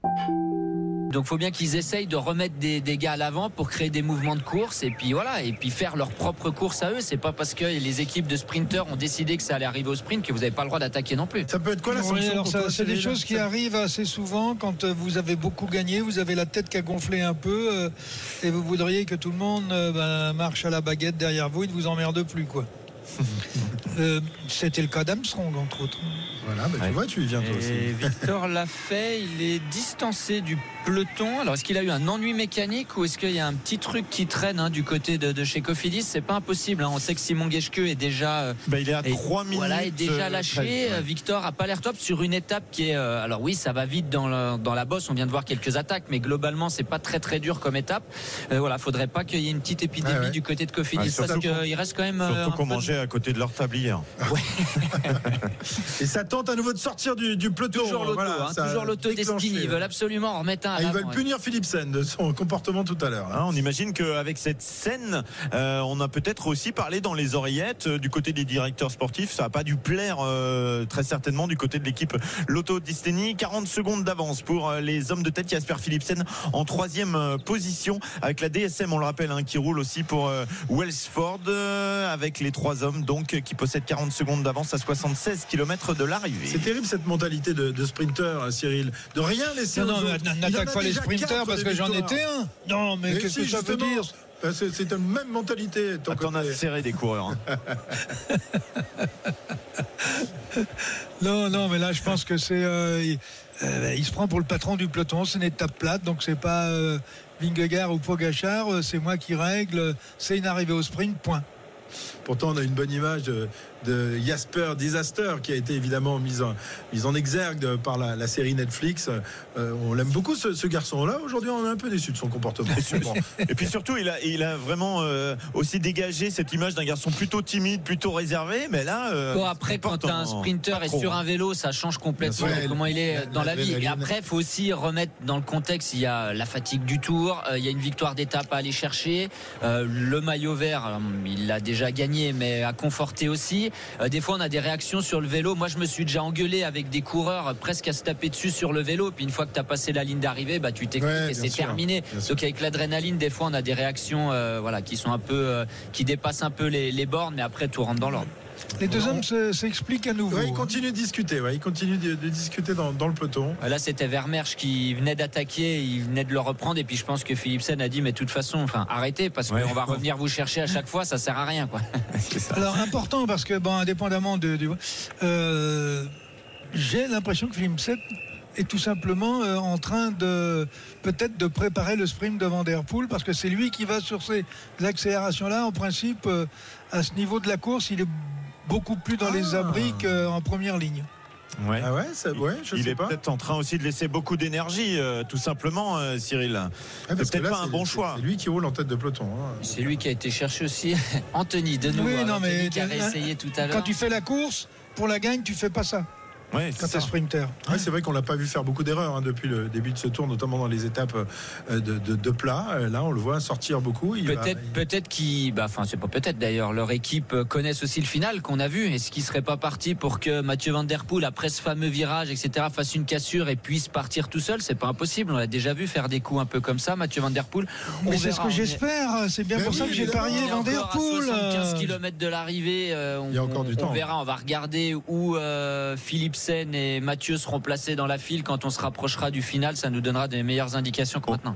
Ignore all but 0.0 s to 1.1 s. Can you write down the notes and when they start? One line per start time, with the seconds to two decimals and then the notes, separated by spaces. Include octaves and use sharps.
0.04 F3 G5
0.28 E4
0.52 G4
0.74 F3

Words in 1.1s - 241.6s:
Donc faut bien qu'ils essayent de remettre des, des gars à l'avant pour créer des mouvements de course et puis voilà, et puis faire leur propre course à eux. C'est pas parce que les équipes de sprinters ont décidé que ça allait arriver au sprint que vous avez pas le droit d'attaquer non plus. Ça peut être quoi la Oui, sanction c'est des choses qui arrivent assez souvent quand euh, vous avez beaucoup gagné, vous avez la tête qui a gonflé un peu euh, et vous voudriez que tout le monde euh, ben, marche à la baguette derrière vous, il ne vous emmerde plus quoi. Euh, C'était le cas d'Armstrong entre autres. Voilà, bah, tu Ouais. vois, tu y viens toi aussi. Et Victor l'a fait, il est distancé du peloton. Alors est-ce qu'il a eu un ennui mécanique ou est-ce qu'il y a un petit truc qui traîne hein, du côté de, de chez Cofidis? C'est pas impossible. hein. On sait que Simon Geschke est déjà euh, bah, il est à Et 3 minutes. Voilà, est déjà euh, lâché. 13, ouais. Euh, Victor a pas l'air top sur une étape qui est. euh, alors oui, ça va vite dans, le- dans la bosse. On vient de voir quelques attaques, mais globalement, c'est pas très très dur comme étape. Euh, voilà, faudrait pas qu'il y ait une petite épidémie Ouais, ouais. du côté de Cofidis Ouais, parce qu'il reste quand même. Surtout qu'on de- mangeait à côté de leur table hier. Et ça tente à nouveau de sortir du, du peloton. Toujours l'auto, Voilà, hein, toujours l'auto. Ils veulent absolument en remettre un. Ah, ils veulent ouais. punir Philipsen de son comportement tout à l'heure. Hein, on imagine qu'avec cette scène, euh, on a peut-être aussi parlé dans les oreillettes euh, du côté des directeurs sportifs. Ça n'a pas dû plaire euh, très certainement du côté de l'équipe Lotto Distini. 40 secondes d'avance pour euh, les hommes de tête Jasper Philipsen en troisième euh, position avec la DSM, on le rappelle, hein, qui roule aussi pour euh, Wellsford euh, avec les trois hommes donc euh, qui possèdent 40 secondes d'avance à 76 km de l'arrivée. C'est terrible cette mentalité de, de sprinter, hein, Cyril. De rien laisser Non, aux non, pas les sprinters parce que j'en étais un. Non, mais, Mais qu'est-ce si, que ça veut dire Bah, C'est la même mentalité. Attends, on a serré des coureurs. hein. Non, non, mais là, je pense que c'est. euh, il, euh, il se prend pour le patron du peloton. C'est une étape plate, donc c'est pas euh, Vingegaard ou Pogachar. euh, C'est moi qui règle. C'est une arrivée au sprint. Point. Pourtant, on a une bonne image de, de Jasper Disaster qui a été évidemment mise en, mise en exergue par la, la série Netflix. Euh, on l'aime beaucoup ce, ce garçon-là. Aujourd'hui, on est un peu déçu de son comportement. Et puis surtout, il a, il a vraiment euh, aussi dégagé cette image d'un garçon plutôt timide, plutôt réservé. Mais là, euh, Bon, après, quand un sprinter est sur hein. un vélo, ça change complètement comment il est La- dans la vie. Et après, il faut aussi remettre dans le contexte, il y a la fatigue du tour, euh, il y a une victoire d'étape à aller chercher. Euh, le maillot vert, euh, il l'a déjà gagné, mais à conforter aussi. Euh, des fois, on a des réactions sur le vélo. Moi, je me suis déjà engueulé avec des coureurs euh, presque à se taper dessus sur le vélo. Puis une fois que tu as passé la ligne d'arrivée, bah, tu t'expliques Ouais, et c'est terminé. Donc avec l'adrénaline, des fois, on a des réactions euh, voilà, qui sont un peu, qui dépassent un peu les, les bornes, mais après, tout rentre dans l'ordre. Les deux hommes se- s'expliquent à nouveau. Ouais, il continue de discuter. Ouais, il continue de, de discuter dans, dans le peloton. Là, c'était Vermersch qui venait d'attaquer, il venait de le reprendre, et puis je pense que Philipsen a dit, mais de toute façon, enfin, arrêtez, parce Ouais. qu'on va revenir vous chercher à chaque fois, ça sert à rien, quoi. Alors important parce que bon, indépendamment de, du- euh, j'ai l'impression que Philipsen est tout simplement euh, en train de peut-être de préparer le sprint devant Vanderpool parce que c'est lui qui va sur ces accélérations-là. En principe, euh, à ce niveau de la course, il est beaucoup plus dans les Ah. abris qu'en première ligne. Ouais. Ah ouais, ça, ouais, je il sais est peut-être en train aussi de laisser beaucoup d'énergie, euh, tout simplement, euh, Cyril. Ouais, c'est peut-être pas un bon choix. C'est lui qui roule en tête de peloton. hein. C'est lui qui a été cherché aussi. Anthony, de nouveau. Oui, non, Anthony mais qui avait essayé tout à Quand tu fais la course pour la gagne, tu fais pas ça. Ouais, quand c'est sprinter. Ouais, c'est vrai qu'on l'a pas vu faire beaucoup d'erreurs hein, depuis le début de ce tour, notamment dans les étapes euh, de, de, de plat. Euh, Là, on le voit sortir beaucoup. Il Peut-être, peut-être qu'ils, bah, enfin, c'est pas peut-être d'ailleurs, leur équipe connaisse aussi le final qu'on a vu. Est-ce qu'ils seraient pas partis pour que Mathieu Van Der Poel, après ce fameux virage, etc., fasse une cassure et puisse partir tout seul? C'est pas impossible. On l'a déjà vu faire des coups un peu comme ça, Mathieu Van Der Poel. On Mais c'est ce verra, que on j'espère. C'est bien Mais pour oui, ça que j'ai parié on Van Der Poel. 75 euh, km de l'arrivée. euh, on, Il y a encore du on temps. verra, on va regarder où euh, Philipsen et Mathieu seront placés dans la file quand on se rapprochera du final. Ça nous donnera des meilleures indications que maintenant.